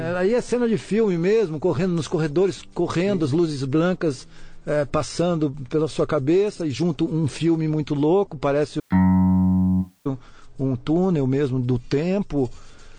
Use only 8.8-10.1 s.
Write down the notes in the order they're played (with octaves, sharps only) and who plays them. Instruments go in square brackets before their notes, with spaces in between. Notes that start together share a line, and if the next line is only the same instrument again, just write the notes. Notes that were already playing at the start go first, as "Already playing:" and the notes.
[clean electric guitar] F#2